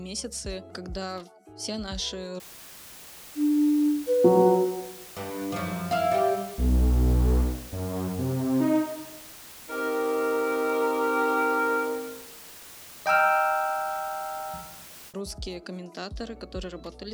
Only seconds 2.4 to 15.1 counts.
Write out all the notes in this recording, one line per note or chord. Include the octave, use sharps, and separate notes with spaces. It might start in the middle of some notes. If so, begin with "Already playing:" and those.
D4
B4
F#3
G2
F#2 F3
E4 F5
G3 G4
B1
F#2
C3
D#4
C4 D#4 G4 A#4
D#5 G5 A#5 E6 F6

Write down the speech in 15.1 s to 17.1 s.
русские комментаторы, которые работали